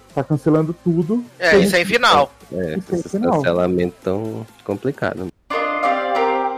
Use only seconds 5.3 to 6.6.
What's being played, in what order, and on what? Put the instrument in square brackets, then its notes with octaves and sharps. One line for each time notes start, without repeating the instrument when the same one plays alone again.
[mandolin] D4 F4 A4 D#5
C4 G4 D5 F5
C4 G4 A#4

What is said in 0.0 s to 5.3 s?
Tá cancelando tudo. É, isso é final. É, Isso é esses final. cancelamentos tão complicados.